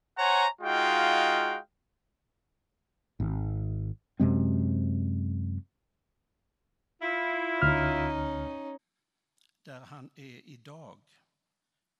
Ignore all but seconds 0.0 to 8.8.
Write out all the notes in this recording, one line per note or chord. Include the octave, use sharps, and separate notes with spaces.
C5 C#5 F#5 G#5 A#5
G#3 D#4 F4 F#4 F5 G5
G#1
F#2 C3 G#3 C4
E4 F4
D2 C#4 D#4 F6